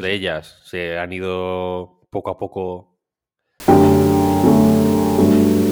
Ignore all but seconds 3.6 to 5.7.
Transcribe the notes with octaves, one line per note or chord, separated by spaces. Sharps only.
F#2 D3 A3 G4 G5
F#2 D3 A3
G2 F#3 A3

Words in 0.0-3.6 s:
Sí, de ellas se han ido poco a poco.